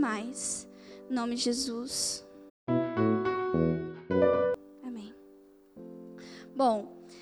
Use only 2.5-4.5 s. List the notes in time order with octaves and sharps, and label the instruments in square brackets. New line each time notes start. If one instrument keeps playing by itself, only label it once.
[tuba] B2 [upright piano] E4
[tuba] A2 [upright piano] F#4
[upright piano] F#4
[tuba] E2
[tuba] F#2 [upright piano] B4
[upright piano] D5
B4